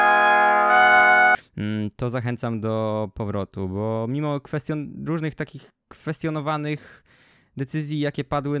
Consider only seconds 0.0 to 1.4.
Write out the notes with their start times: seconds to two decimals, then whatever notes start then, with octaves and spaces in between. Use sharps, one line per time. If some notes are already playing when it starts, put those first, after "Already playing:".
Already playing: G#3 B3 F4 G#5
0.70 F#5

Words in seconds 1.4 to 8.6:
mm, to zachęcam do powrotu, bo mimo kwestion, różnych takich kwestionowanych decyzji, jakie padły